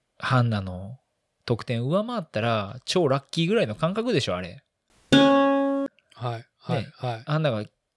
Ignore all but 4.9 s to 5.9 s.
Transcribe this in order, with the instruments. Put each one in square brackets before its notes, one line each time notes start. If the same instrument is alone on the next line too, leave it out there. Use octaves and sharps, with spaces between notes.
[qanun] C#4